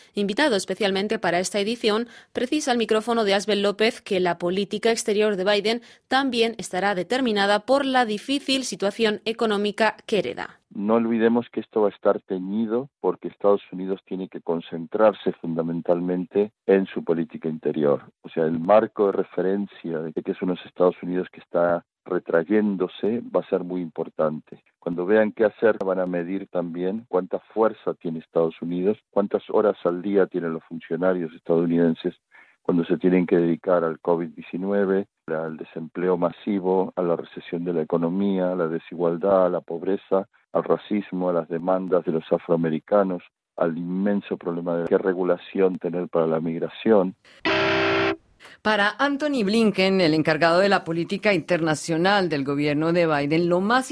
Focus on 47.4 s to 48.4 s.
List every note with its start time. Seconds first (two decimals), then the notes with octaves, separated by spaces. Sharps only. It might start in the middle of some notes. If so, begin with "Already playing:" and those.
47.46 E4 G4 D#5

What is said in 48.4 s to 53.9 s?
Para Anthony Blinken, el encargado de la política internacional del gobierno de Biden, lo más